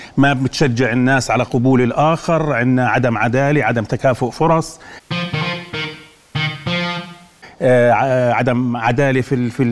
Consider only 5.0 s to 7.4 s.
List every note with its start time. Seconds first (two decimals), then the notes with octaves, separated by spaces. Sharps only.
5.12 F3
5.34 D#3
5.42 F3
5.74 D#3
6.36 D#3
6.67 F3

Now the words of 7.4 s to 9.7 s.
آه، عدم عدالة في